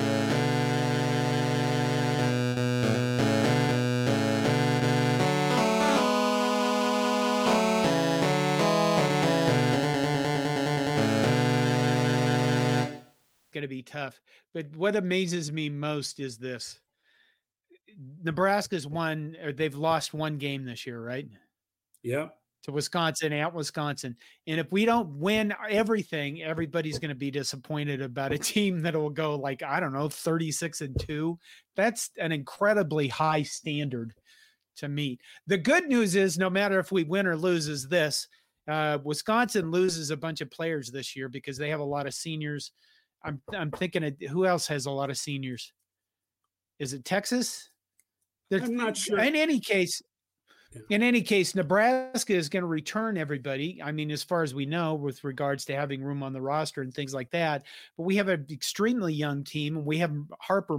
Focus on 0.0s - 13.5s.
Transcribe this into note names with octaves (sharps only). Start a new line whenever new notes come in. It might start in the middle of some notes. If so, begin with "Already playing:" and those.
Already playing: A2 C#3
B2 D3
B2
B2
A2
B2
A2 C#3
B2 D3
B2
A2 C#3
B2 D3
B2 D3
D3 F#3
B3
F#3 A3
D4
C#4
G#3 B3
F#3 A3
C#3 E3
D3 F#3
E3 G#3
D3 F#3
D3
C#3 E3
B2 D3
C#3
D3
C#3
D3
C#3
D3
C#3
D3
C#3
D3
C#3
D3
A2 C#3
B2 D3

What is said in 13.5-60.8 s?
going to be tough. But what amazes me most is this Nebraska's won or they've lost one game this year, right? Yeah. To Wisconsin at Wisconsin. And if we don't win everything, everybody's going to be disappointed about a team that will go like, I don't know, 36 and 2. That's an incredibly high standard to meet. The good news is, no matter if we win or lose, is this: uh, Wisconsin loses a bunch of players this year because they have a lot of seniors. I'm I'm thinking of who else has a lot of seniors. Is it Texas? There's, I'm not sure. In any case. In any case, Nebraska is going to return everybody. I mean, as far as we know, with regards to having room on the roster and things like that. But we have an extremely young team. We have Harper